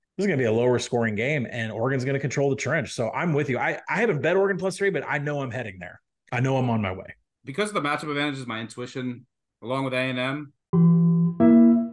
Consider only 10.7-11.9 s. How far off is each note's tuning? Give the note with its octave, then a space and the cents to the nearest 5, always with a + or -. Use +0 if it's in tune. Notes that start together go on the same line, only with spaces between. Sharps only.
E3 +40 G4 -25 C6 -45
A#3 +15 E4 +0 E5 +15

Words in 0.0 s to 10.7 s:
this is going to be a lower scoring game, and Oregon's going to control the trench. So I'm with you. I, I haven't bet Oregon plus three, but I know I'm heading there. I know I'm on my way. Because of the matchup advantage is my intuition, along with A&M,